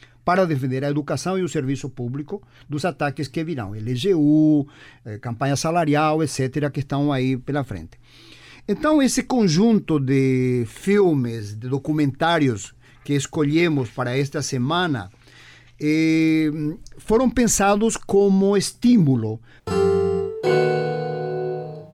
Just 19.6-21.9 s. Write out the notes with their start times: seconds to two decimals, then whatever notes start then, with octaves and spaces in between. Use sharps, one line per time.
19.67 F#2 F3 F4 G4 A4
20.44 A#2 D3 D#3 F#4 B4 F#5